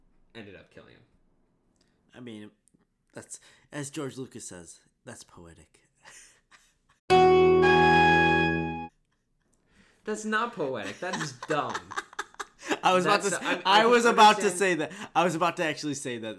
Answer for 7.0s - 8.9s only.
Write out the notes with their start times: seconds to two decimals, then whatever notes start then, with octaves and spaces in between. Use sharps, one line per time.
7.10 E2 F#4
7.63 G#5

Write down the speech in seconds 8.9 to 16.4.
That's not poetic. That's dumb. I was about to. That's- I- I I, was about to say that. I was about to actually say that.